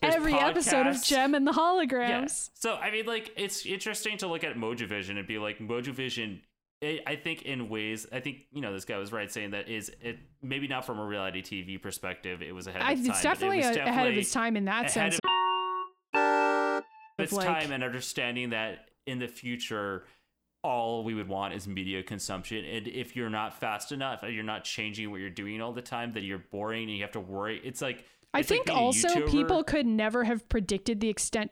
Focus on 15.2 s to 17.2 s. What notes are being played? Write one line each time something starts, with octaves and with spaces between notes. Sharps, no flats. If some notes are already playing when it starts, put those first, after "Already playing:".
F#4 A#5
D4 G4 A#4 A5